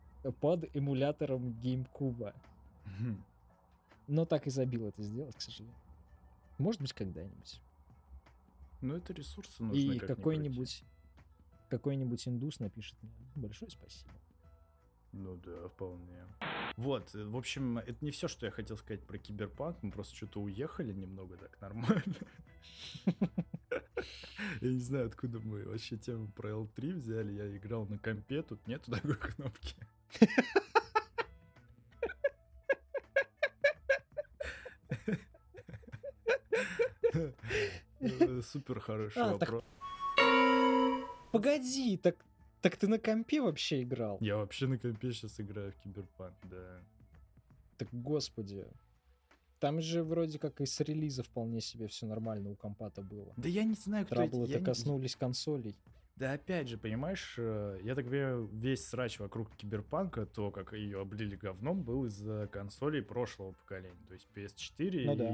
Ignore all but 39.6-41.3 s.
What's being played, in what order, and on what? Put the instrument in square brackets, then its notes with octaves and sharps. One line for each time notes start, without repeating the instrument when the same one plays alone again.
[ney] C#6
[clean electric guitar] C4 A#4 C#5 [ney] B5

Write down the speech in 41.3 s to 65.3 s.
погоди, так, так ты на компе вообще играл? Я вообще на компе сейчас играю в киберпанк, да. Так, господи. Там же вроде как и с релиза вполне себе все нормально у компата было. Да я не знаю, кто Траблы-то не- коснулись консолей. Да опять же, понимаешь, э, я так понимаю, весь срач вокруг Киберпанка, то, как ее облили говном, был из-за консолей прошлого поколения, то есть PS4 Ну да.